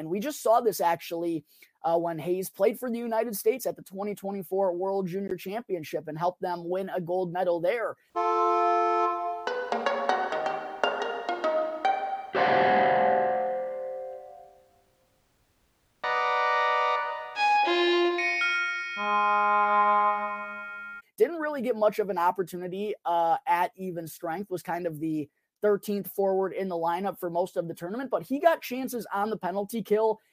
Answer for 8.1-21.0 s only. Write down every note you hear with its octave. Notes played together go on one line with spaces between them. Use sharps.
F4 A4
B4
A#3
C#5
F#4
D#3
G4
F5
A#4
F4
D#4
G5
G4 C5 D5 F5 F#5
B4 D5 D#5 F#5 A#5
G#5
F4
A#6 C#7 D#7
F6
G#3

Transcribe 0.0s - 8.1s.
And we just saw this actually uh, when Hayes played for the United States at the 2024 World Junior Championship and helped them win a gold medal there.